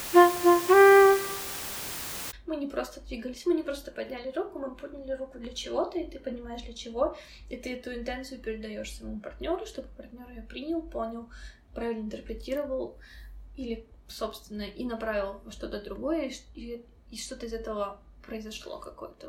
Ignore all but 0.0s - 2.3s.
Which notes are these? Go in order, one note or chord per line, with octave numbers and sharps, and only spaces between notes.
F4
F4
F#4
G4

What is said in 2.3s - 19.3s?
Мы не просто двигались, мы не просто подняли руку, мы подняли руку для чего-то, и ты понимаешь для чего, и ты эту интенцию передаешь своему партнеру, чтобы партнер ее принял, понял, правильно интерпретировал или, собственно, и направил во что-то другое, и и, и что-то из этого произошло, какое-то,